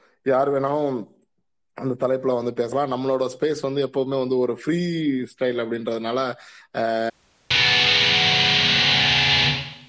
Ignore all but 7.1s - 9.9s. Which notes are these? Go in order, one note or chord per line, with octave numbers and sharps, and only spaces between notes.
C#3 B3